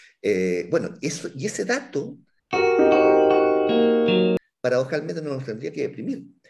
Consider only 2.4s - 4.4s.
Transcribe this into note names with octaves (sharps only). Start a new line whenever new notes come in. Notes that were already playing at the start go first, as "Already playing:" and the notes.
F#4 G4 A#4
D#4 G4
F#4 C5
G4 A#4
F#4
A#3
F#3